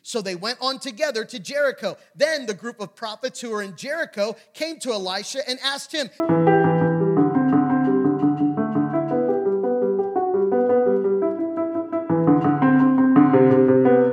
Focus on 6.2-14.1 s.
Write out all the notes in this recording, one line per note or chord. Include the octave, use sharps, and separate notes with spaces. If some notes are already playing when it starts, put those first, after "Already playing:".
Already playing: E4
E3
G4
E3
E3
G3
D3
C4
D3
C4
G3
D3
D3
D3
A3
D3
E4
B3
G4
G3
B3
G3
G4
F#4
G3
B3
B3
G3
G3
E4
E4
E4
E4
E4
E3
D3
D3
C4
C4
C4
D3
C3
C3
C3
B3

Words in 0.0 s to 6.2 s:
So they went on together to Jericho. Then the group of prophets who were in Jericho came to Elisha and asked him,